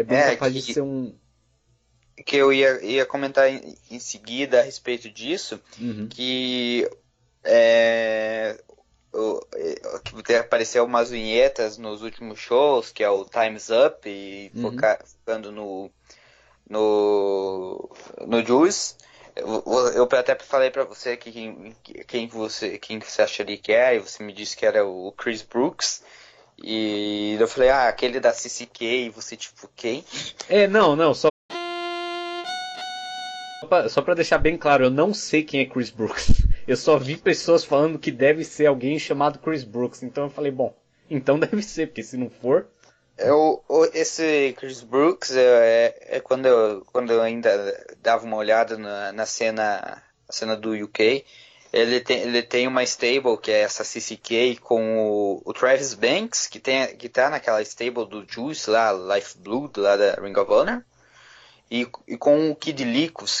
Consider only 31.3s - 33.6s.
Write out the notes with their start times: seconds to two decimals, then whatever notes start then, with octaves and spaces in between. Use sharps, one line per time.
31.50 F4
32.46 F#5
32.76 F#5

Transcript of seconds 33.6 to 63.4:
pra, só pra deixar bem claro, eu não sei quem é Chris Brooks. Eu só vi pessoas falando que deve ser alguém chamado Chris Brooks, então eu falei, bom, então deve ser, porque se não for. É esse Chris Brooks é, é, é, quando, eu, quando eu ainda dava uma olhada na, na cena, na cena do UK. Ele tem, ele tem uma stable que é essa CCK com o, o Travis Banks, que, tem, que tá naquela stable do Juice lá, Life Blood, lá da Ring of Honor. E, e com o Kid Lycos,